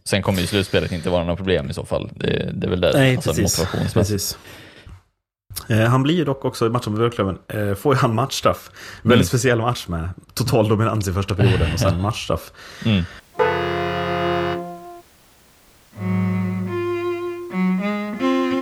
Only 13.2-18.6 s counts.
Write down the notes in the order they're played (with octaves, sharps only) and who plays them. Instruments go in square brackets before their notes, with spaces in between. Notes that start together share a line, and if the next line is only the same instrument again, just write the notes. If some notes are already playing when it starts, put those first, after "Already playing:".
[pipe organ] F#2 C#3 G#4 [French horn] F3 [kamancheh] F4 [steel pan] A4 B4
[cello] G#2 F#3
F4
F#3
G#3
C4 F4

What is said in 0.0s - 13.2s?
Sen kommer ju slutspelet inte vara några problem i så fall. Det, det är väl det. Nej, alltså precis. precis. Eh, han blir ju dock också i matchen med Björklöven, eh, får ju han matchstraff. Väldigt Mm. speciell match med total dominans i första perioden och sen matchstraff. Mm.